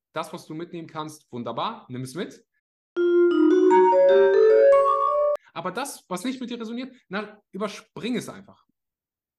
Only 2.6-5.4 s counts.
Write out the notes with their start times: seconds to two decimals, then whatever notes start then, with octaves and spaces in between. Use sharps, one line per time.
2.97 F4
3.31 D#4
3.51 F#4
3.71 A#5
3.92 C#5
4.09 G4
4.34 A4
4.50 C#5
4.72 C#6
4.88 D6
5.07 D5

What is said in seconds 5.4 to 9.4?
Aber das, was nicht mit dir resoniert, na, überspring es einfach.